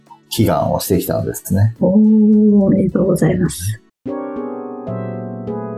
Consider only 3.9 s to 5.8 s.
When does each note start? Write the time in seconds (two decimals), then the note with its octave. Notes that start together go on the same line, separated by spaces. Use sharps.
4.06 C4 D4 G4 A#4 C#5
4.36 B3 G#4
4.87 A#2 F#3 C5 E5
5.47 A3 G#4 B4